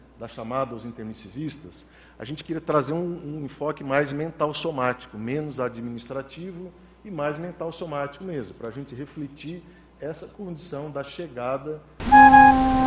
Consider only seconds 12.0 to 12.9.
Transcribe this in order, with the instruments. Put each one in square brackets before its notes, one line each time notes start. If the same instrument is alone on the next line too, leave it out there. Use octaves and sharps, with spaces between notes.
[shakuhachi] A#3
[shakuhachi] C4 [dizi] G#5
[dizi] G#5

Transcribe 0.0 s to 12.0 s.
da chamada aos intermissivistas, a gente queria trazer um, um enfoque mais mental somático, menos administrativo e mais mental somático mesmo, para a gente refletir essa condição da chegada